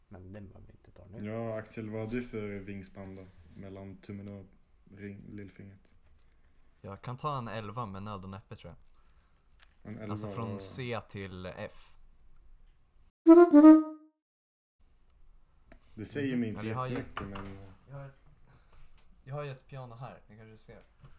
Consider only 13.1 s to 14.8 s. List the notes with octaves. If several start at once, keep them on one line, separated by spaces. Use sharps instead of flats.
E4
F4
D4
D#4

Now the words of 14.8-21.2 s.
Det säger mig inte Eller jag har jättemycket gett- men... Jag har, jag har ju ett piano här, ni kanske ser.